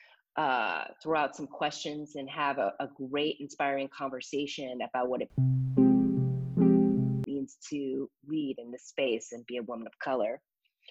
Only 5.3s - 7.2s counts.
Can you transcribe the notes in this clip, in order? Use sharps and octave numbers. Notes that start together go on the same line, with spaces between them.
C3
F3 G#3 C4 G4
C3
F3 G#3 C4 G4
C3